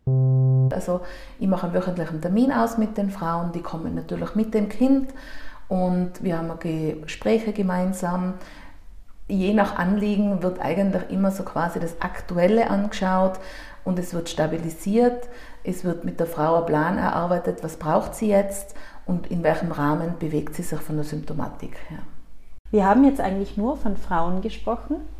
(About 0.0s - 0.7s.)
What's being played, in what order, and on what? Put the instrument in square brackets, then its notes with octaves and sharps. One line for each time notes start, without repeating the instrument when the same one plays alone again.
[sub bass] C3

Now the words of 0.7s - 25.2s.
Also ich mache einen wöchentlichen Termin aus mit den Frauen, die kommen natürlich mit dem Kind und wir haben Gespräche gemeinsam. Je nach Anliegen wird eigentlich immer so quasi das Aktuelle angeschaut und es wird stabilisiert. Es wird mit der Frau ein Plan erarbeitet, was braucht sie jetzt und in welchem Rahmen bewegt sie sich von der Symptomatik her. Wir haben jetzt eigentlich nur von Frauen gesprochen,